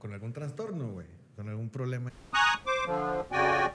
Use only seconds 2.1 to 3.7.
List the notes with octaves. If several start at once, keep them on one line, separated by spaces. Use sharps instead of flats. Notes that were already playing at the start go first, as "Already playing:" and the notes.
G#5 A#5 C#6 D#6 F#6
C5 D6
D3 F3
F2 C#3 F#4 D5 G5 G#5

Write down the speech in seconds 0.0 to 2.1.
con algún trastorno, güey. Con algún problema